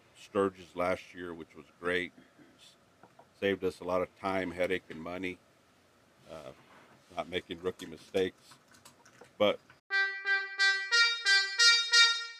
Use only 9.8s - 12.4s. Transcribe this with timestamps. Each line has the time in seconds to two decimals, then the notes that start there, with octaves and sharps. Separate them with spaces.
9.92 G4
10.25 G4
10.59 G4
10.92 A#4
11.26 G4
11.59 A#4
11.93 A#4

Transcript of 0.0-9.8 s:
Sturgis last year, which was great. Saved us a lot of time, headache, and money. Uh, not making rookie mistakes, but